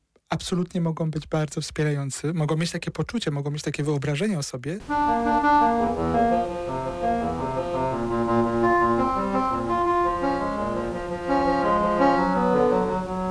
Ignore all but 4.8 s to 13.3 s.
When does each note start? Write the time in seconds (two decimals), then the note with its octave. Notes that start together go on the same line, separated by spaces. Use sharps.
4.89 D4
5.07 A#3
5.25 D4
5.42 D4
5.60 A#3
5.77 E2
5.95 E2
6.13 A#3
6.31 F3
6.48 F3
6.67 C3
6.85 F3
7.02 A#3
7.19 E2
7.37 C3
7.56 F3
7.73 C3
7.91 A#2
8.09 A#2
8.26 A#2
8.44 A#2
8.62 F4
8.80 A#2
8.98 C4
9.15 G3
9.33 C4
9.50 A#2
9.68 F4
9.86 F4
10.04 F3
10.22 C#4
10.39 G#3
10.57 A#2
10.75 F3
10.93 F3
11.10 F3
11.28 C#4
11.46 F3
11.63 G#3
11.82 F3
11.99 C#4
12.17 F#3
12.35 B3
12.53 D3
12.70 F#3
12.87 F#3
13.06 F#3